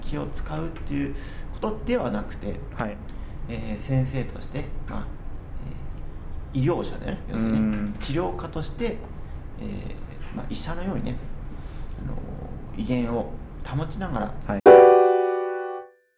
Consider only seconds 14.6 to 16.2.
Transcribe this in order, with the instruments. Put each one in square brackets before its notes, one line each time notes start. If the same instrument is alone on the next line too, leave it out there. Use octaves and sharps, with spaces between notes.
[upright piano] F#4 G4 B4 D5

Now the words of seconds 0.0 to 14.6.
気を使うっていうことではなくて、はい。えー先生として、まあえー医療者でね要するうん。に治療家として、えーまあ、医者のようにね、あのー威厳を保ちながら、はい。